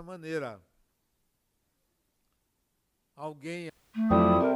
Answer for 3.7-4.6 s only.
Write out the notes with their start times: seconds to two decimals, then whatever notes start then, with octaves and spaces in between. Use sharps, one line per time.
3.95 A3
4.10 F2 F#3 G3 C4 E4 F4 A4 D#6
4.41 C3 A#4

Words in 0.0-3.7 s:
maneira, alguém